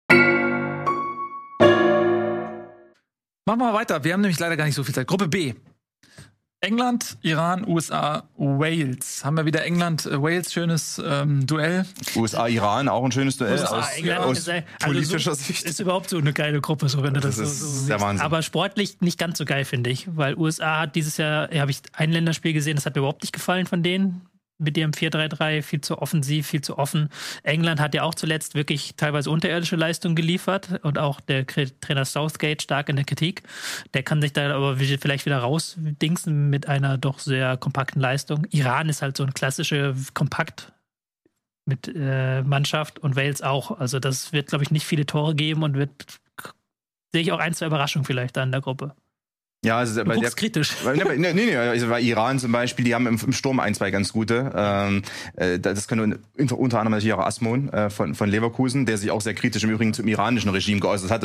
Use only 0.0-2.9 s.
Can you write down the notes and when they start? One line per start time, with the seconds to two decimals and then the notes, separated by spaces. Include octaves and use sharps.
0.10 G1 F6 B6 C#7 E7
0.87 C#6
1.60 A1 F4 D5 C#6 G#6 F7